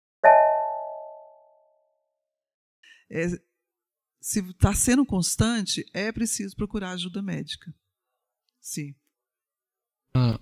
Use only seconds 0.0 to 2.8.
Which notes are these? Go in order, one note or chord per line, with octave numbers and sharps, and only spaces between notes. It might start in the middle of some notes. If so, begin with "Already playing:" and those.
C#5 D#5 E5 G#5 A5